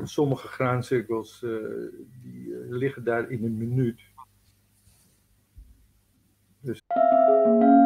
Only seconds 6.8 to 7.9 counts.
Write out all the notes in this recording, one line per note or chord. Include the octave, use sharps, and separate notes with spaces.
F5
C4 E5
C4 E5
G#4
A#3
C#4 F5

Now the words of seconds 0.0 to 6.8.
sommige graancirkels uh, die uh, liggen daar in een minuut. Dus,